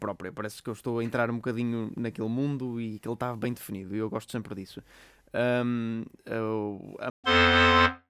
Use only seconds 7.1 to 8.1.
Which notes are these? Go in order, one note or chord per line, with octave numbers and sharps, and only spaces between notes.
F2 B3 A4 C5 C6